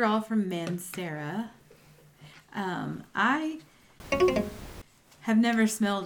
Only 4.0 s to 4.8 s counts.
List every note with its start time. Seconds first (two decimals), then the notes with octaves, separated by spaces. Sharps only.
4.12 C#4
4.20 F#4
4.28 C4
4.36 G#3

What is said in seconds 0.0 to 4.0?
all from Mancera. Um, I